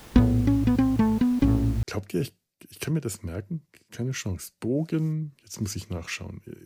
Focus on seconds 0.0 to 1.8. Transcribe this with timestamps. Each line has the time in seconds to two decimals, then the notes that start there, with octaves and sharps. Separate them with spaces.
0.16 A#1 A2 B3
0.47 C#4
0.67 B3
0.78 C4
0.99 A3
1.21 B3
1.42 A#1 A2 C#4